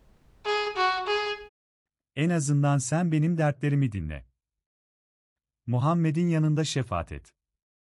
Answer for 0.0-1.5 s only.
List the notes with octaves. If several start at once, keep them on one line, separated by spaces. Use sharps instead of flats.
G#4
F#4
G#4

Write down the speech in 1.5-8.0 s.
En azından sen benim dertlerimi dinle. Muhammed'in yanında şefaat et.